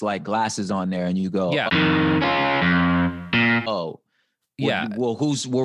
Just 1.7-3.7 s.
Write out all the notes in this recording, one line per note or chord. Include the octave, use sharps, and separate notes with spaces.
F2 D#3
C#4 F4
F2
A#2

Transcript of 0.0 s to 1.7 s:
like glasses on there, and you go, Yeah.